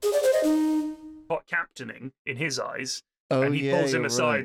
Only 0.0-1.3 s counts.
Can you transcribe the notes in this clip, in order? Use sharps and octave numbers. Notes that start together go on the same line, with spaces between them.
G#4
D5
C5
D#5
D#4